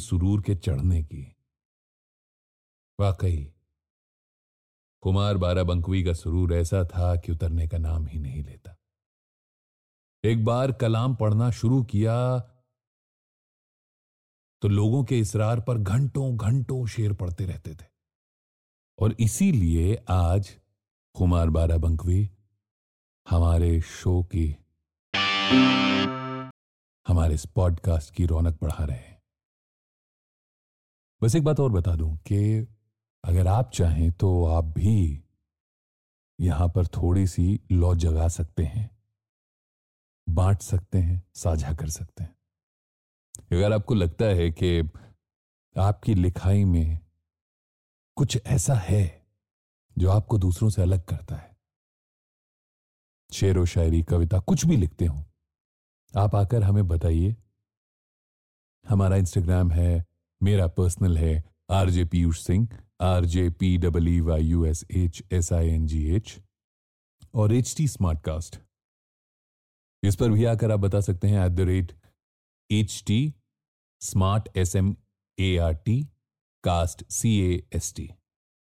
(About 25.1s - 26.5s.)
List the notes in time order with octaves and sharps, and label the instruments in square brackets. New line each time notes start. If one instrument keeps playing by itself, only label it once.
[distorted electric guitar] G2 D5
[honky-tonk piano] C3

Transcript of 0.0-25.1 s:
सुरूर के चढ़ने की। वाकई, कुमार बाराबंकवी का सुरूर ऐसा था कि उतरने का नाम ही नहीं लेता। एक बार कलाम पढ़ना शुरू किया तो लोगों के इसरार पर घंटों घंटों शेर पढ़ते रहते थे। और इसीलिए आज कुमार बाराबंकवी हमारे शो की,